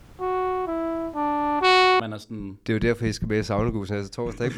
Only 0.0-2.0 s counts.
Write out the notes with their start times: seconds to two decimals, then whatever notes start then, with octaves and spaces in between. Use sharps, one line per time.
0.20 F#4
0.67 E4
1.15 D4
1.61 F#4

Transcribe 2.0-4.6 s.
man er sådan, det er jo derfor, I skal med i Saunagus næste torsdag, ikke,